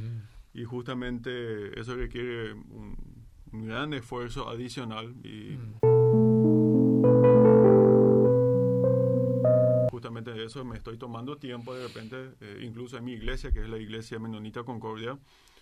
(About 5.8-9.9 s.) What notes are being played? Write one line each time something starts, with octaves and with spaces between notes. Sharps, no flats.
B2 A4
A3
D#4
C4
B2 B4
B4
A3
A4
D#4 G4
C4
B2 B4
F#3
B2 C5
B3
B2 D#5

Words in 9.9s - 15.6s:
justamente de eso me estoy tomando tiempo de repente, eh, incluso en mi iglesia, que es la iglesia menonita Concordia,